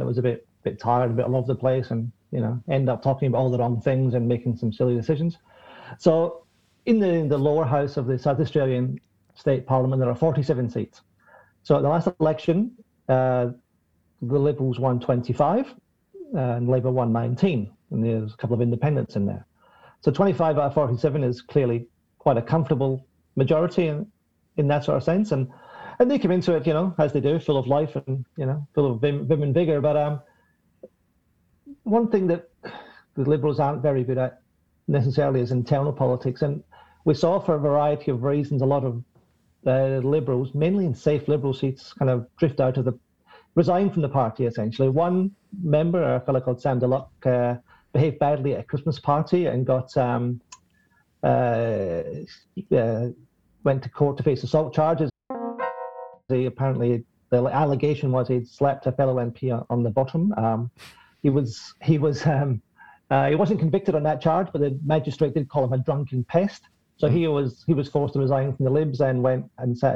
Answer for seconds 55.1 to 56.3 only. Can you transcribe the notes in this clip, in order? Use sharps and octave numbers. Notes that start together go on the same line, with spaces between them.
A#3 C4
B4 C5 E5 F#5 A#5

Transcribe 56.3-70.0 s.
He apparently the allegation was he'd slapped a fellow MP on the bottom. Um, he was he was um, uh, he wasn't convicted on that charge, but the magistrate did call him a drunken pest. So he was he was forced to resign from the Libs and went and sat